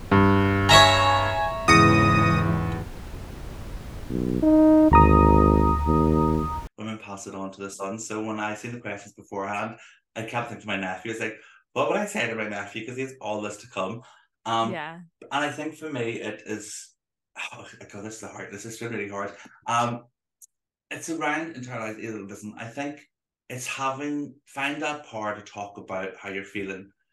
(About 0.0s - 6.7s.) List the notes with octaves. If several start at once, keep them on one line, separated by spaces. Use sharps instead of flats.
G2
C#5 E5 G#5 A#5
E2 G#2 C#3 E3 D#6 A#6 C#7
B1
D#4
G#1 D2 A#5 D#6
D#2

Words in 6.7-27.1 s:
Women pass it on to the son. So, when I see the questions beforehand, I kept thinking to my nephew, it's like, what would I say to my nephew? Because he has all this to come. Um, yeah. and I think for me, it is. Oh, God, this is hard. This is really hard. Um, it's around internalized ableism. I think it's having find that power to talk about how you're feeling,